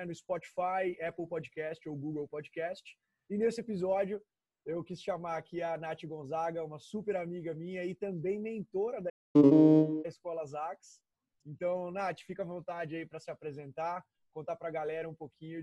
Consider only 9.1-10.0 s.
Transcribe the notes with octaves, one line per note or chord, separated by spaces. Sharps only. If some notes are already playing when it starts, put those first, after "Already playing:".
D3
C#3
D#3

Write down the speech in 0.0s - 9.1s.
No Spotify, Apple Podcast ou Google Podcast. E nesse episódio eu quis chamar aqui a Nath Gonzaga, uma super amiga minha e também mentora da